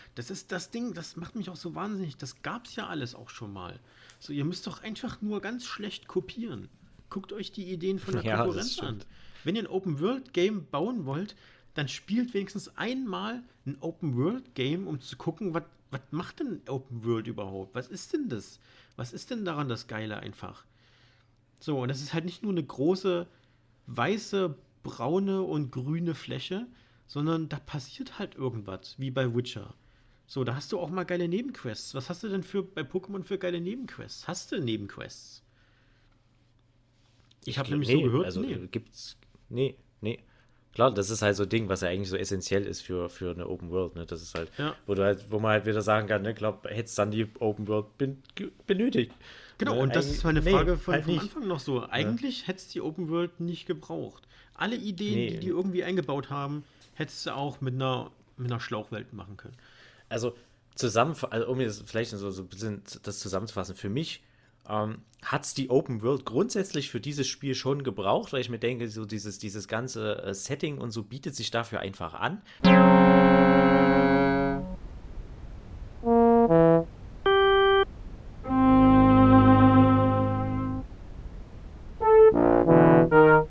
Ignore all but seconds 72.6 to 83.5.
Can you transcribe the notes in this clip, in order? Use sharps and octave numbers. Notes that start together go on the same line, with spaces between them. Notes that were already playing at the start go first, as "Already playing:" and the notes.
C#3 F#3 C4
A#3
E3
G4
G#1 C4
A4
A#1
B2 D3 E3
D#3 A#4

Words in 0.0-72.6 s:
Das ist das Ding, das macht mich auch so wahnsinnig. Das gab es ja alles auch schon mal. So, ihr müsst doch einfach nur ganz schlecht kopieren. Guckt euch die Ideen von der ja, Konkurrenz an. Wenn ihr ein Open-World-Game bauen wollt, dann spielt wenigstens einmal ein Open-World-Game, um zu gucken, was macht denn Open World überhaupt? Was ist denn das? Was ist denn daran das Geile einfach? So, und das ist halt nicht nur eine große weiße braune und grüne Fläche, sondern da passiert halt irgendwas, wie bei Witcher. So, da hast du auch mal geile Nebenquests. Was hast du denn für bei Pokémon für geile Nebenquests? Hast du Nebenquests? Ich habe nämlich nee, so gehört, also nee. gibt's nee, nee. Klar, das ist halt so ein Ding, was ja eigentlich so essentiell ist für, für eine Open World, ne? Das ist halt, ja. wo du halt, wo man halt wieder sagen kann, ne, glaub, hättest dann die Open World ben, benötigt. Genau, ne? und das ist meine Frage nee, von, halt vom Anfang noch so. Eigentlich ja. hättest die Open World nicht gebraucht. Alle Ideen, nee. die die irgendwie eingebaut haben, hättest du auch mit einer, mit einer Schlauchwelt machen können. Also, zusammen, also um jetzt vielleicht so, so ein bisschen das zusammenzufassen, für mich ähm, hat es die Open World grundsätzlich für dieses Spiel schon gebraucht, weil ich mir denke, so dieses, dieses ganze äh, Setting und so bietet sich dafür einfach an.